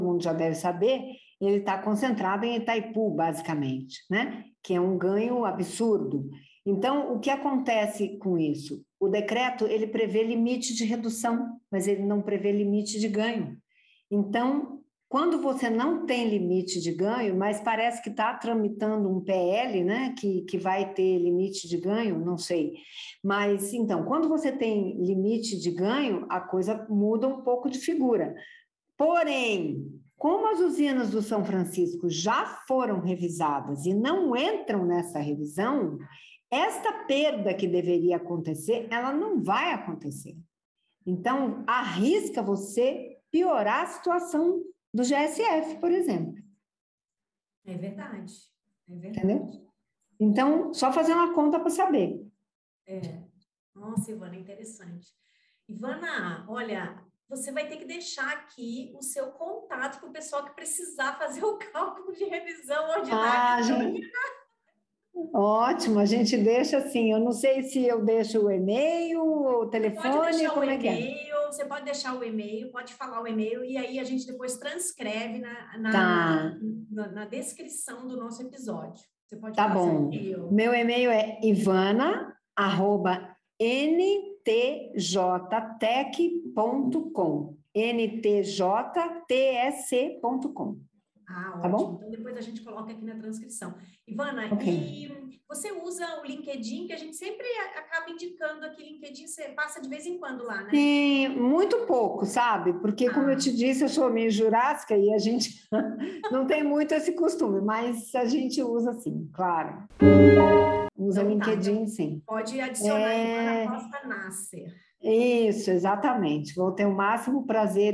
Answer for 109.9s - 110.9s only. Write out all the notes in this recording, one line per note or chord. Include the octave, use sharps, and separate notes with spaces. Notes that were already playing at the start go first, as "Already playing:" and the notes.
G2 C#4 D4 G#4
D#5 A#5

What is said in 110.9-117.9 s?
Usa Então tá, LinkedIn, sim. Pode adicionar É. Ivana Costa Nasser. Isso, exatamente. Vou ter o máximo prazer